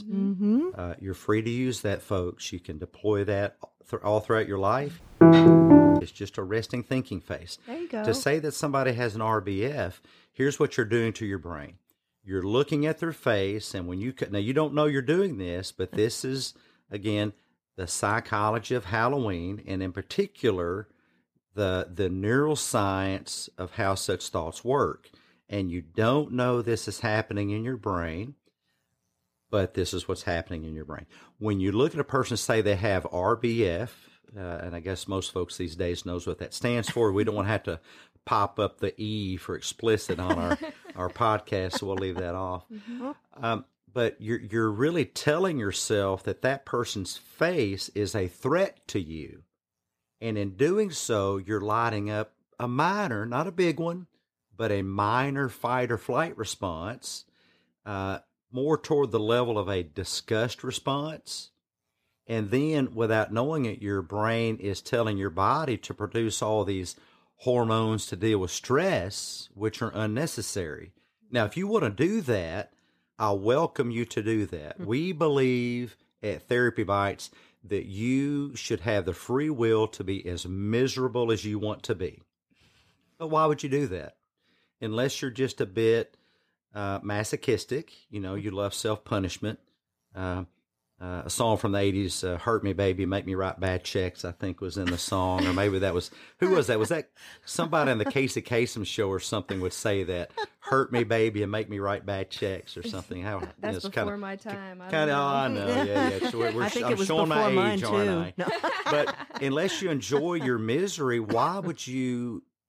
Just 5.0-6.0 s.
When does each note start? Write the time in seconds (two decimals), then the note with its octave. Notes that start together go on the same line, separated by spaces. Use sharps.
5.21 E3
5.46 E3
5.70 D4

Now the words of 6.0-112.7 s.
It's just a resting thinking face. There you go. To say that somebody has an RBF, here's what you're doing to your brain. You're looking at their face, and when you now you don't know you're doing this, but this is again the psychology of Halloween, and in particular the the neuroscience of how such thoughts work. And you don't know this is happening in your brain, but this is what's happening in your brain. When you look at a person say they have RBF, uh, and I guess most folks these days knows what that stands for. We don't want to have to pop up the E for explicit on our our podcast, so we'll leave that off. Um, but you're you're really telling yourself that that person's face is a threat to you, and in doing so, you're lighting up a minor, not a big one, but a minor fight or flight response, uh, more toward the level of a disgust response. And then, without knowing it, your brain is telling your body to produce all these hormones to deal with stress, which are unnecessary. Now, if you want to do that, I welcome you to do that. We believe at Therapy Bites that you should have the free will to be as miserable as you want to be. But why would you do that? Unless you're just a bit uh, masochistic, you know, you love self punishment. Uh, uh, a song from the 80s, uh, Hurt Me Baby, Make Me Write Bad Checks, I think was in the song. Or maybe that was, who was that? Was that somebody on the Casey Kasem show or something would say that? Hurt me, baby, and make me write bad checks or something. How That's you know, before kinda- my time. Kind of, know. I know, yeah, yeah. So we're, we're, I think I'm it was showing before my age, too. aren't I? No. but unless you enjoy your misery, why would you